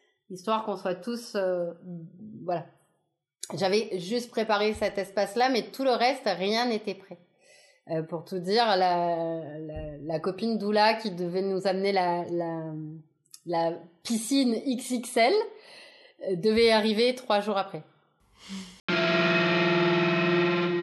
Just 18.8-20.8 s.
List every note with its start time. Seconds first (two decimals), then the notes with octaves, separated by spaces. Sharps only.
18.89 F3 E4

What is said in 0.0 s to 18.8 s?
histoire qu'on soit tous, euh, voilà. J'avais juste préparé cet espace-là, mais tout le reste, rien n'était prêt. pour tout dire, la, la, copine Doula qui devait nous amener la, la, la piscine XXL devait arriver trois jours après.